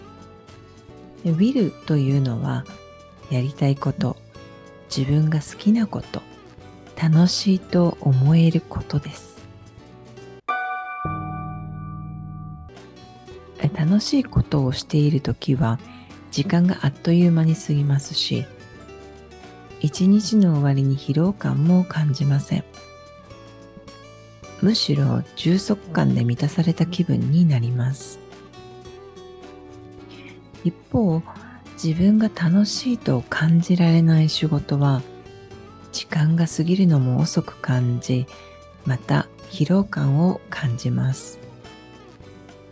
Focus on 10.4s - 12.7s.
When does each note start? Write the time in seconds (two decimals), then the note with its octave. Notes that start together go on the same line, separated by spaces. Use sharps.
10.48 F#5 D6
11.05 D#1 G2 D#3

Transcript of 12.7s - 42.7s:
楽しいことをしている時は時間があっという間に過ぎますし一日の終わりに疲労感も感じません。むしろ充足感で満たされた気分になります。一方自分が楽しいと感じられない仕事は時間が過ぎるのも遅く感じまた疲労感を感じます。